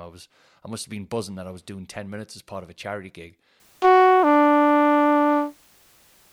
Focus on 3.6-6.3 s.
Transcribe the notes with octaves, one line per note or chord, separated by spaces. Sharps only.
F#4
D4